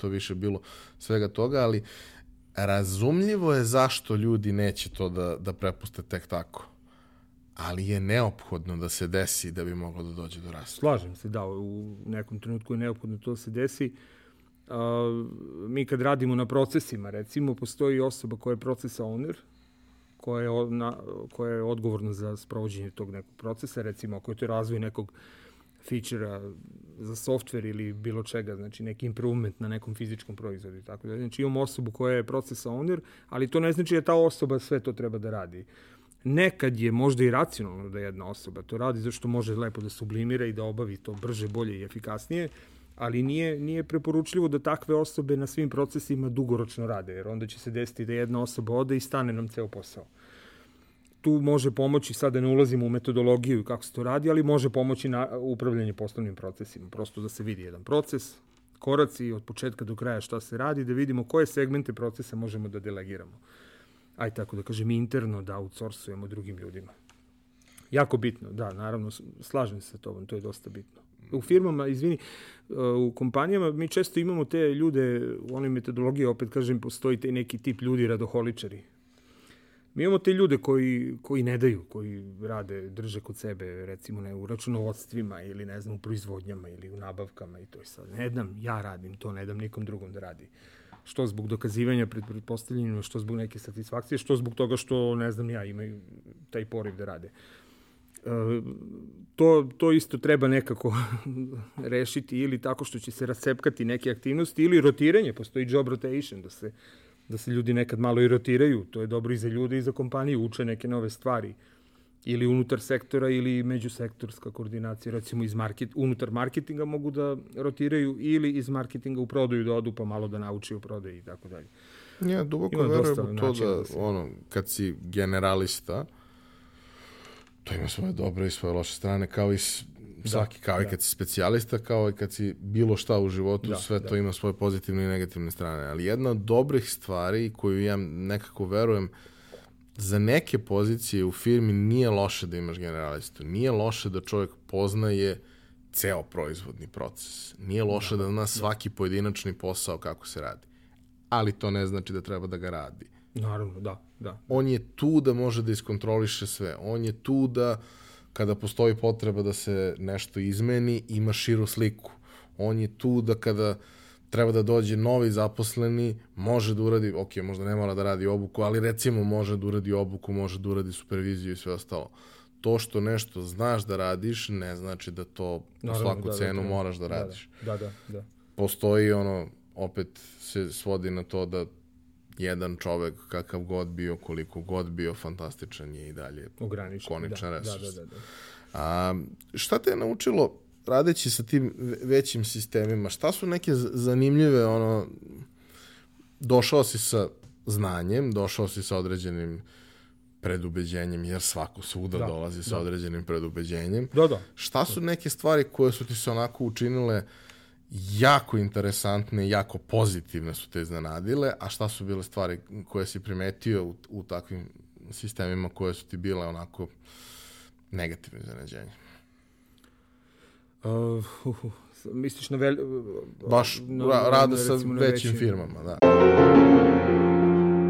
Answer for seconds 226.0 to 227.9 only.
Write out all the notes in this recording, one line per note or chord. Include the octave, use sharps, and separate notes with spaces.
F2 A4 C5
F#4 A#4
C#3 F4 A4
A#3 C#4
F2
F3
F3